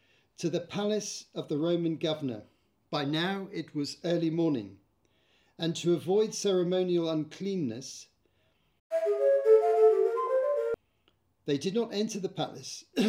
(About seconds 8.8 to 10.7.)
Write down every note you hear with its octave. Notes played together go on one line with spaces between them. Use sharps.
E5
G#4
C#5
A4
F5
A4
G4
A#4
C6
C5
D5
A#4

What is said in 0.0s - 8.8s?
to the palace of the Roman governor. By now it was early morning, and to avoid ceremonial uncleanness,